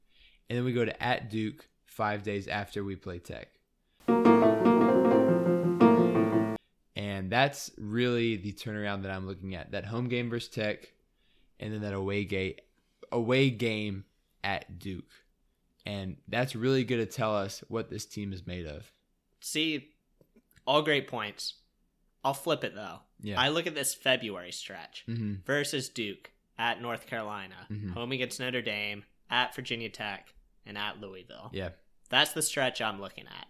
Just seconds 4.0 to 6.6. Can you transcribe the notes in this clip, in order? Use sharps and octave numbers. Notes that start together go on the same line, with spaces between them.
F#3 A#3
A2 A#3
A2 A3
F#3
A#3
A2 A#3
C4
F#3
A#3
A2 C4
F3
F3
F3
A2 A#3
F3
A2
A2